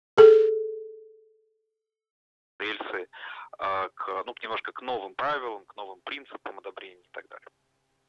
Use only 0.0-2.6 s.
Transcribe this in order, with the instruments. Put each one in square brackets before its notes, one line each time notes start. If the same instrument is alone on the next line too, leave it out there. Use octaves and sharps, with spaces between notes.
[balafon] G#4 A4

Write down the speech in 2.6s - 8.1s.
рельсы э, к, ну, немножко к новым правилам, к новым принципам одобрения и так далее.